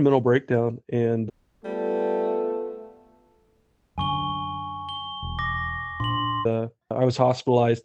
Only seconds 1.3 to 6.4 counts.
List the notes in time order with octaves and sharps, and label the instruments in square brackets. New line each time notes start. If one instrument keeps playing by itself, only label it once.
[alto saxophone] G3 [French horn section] A3 B3 F4 [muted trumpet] A4
[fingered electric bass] F#2 D3 [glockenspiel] G#5 C#6 G7
[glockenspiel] G7
[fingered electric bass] E1
[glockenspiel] D6 A#6
[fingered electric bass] A#2 D4 [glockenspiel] C6 F#7